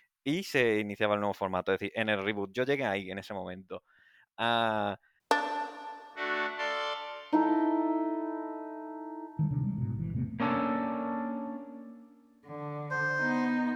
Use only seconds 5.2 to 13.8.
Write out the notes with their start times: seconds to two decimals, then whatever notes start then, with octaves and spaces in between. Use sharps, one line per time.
5.31 D4
6.16 A3 D4 F#4
6.58 A4 D5 F5 C6
7.33 D#4 E4 A4
9.39 D#3 F#3 G3
9.50 D1 C3 D#3 D4
9.64 G3 G#3
9.78 G#2 B2
9.95 G#1 E3
10.13 E1 C3 A3 B3
10.40 A#3 C#4 D4 A4
12.46 D3
12.91 C5
13.19 B3 D#4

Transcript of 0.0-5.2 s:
y se iniciaba el nuevo formato. Es decir, en el reboot. Yo llegué ahí en ese momento. Ah,